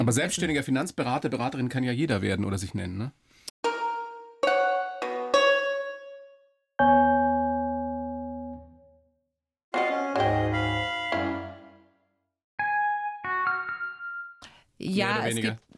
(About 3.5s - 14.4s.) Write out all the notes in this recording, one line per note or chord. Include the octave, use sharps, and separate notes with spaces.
A#4
C#5 F#5
B2
C#5
D#2 B3 C#5 G#5 G6
C4 F4 F#4 D#5 F5
C#4
D2 G#2 F#3 G#4 D#5 G5
F5 B5
F#2 G3 E4 F5
G#5
F#4
F6
F6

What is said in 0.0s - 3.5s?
Aber selbstständiger Finanzberater, Beraterin kann ja jeder werden oder sich nennen, ne?